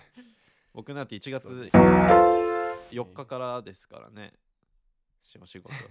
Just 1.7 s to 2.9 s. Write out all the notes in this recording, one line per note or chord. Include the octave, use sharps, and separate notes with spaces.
B1 E2 F#3
F4 A4 C5 F5